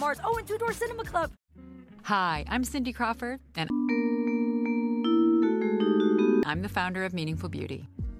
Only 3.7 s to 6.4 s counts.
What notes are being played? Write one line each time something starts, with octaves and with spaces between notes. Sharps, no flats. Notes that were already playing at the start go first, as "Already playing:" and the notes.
Already playing: B3 D4
A#3 A#4
A#3
A#3
E4
A3 F#4 A4
G#3 G#4
D#4 G4
F#4
B3 G4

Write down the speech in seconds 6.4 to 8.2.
I'm the founder of Meaningful Beauty.